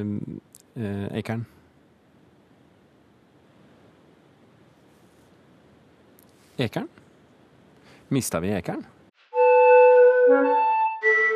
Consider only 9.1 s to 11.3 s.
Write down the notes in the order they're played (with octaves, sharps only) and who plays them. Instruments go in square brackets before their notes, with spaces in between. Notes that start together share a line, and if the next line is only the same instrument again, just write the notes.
[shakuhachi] B4 [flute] A5
[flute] C#4
A5
[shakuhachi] A4 [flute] B6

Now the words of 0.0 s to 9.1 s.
Eikern? Ekern? Mista vi Ekern?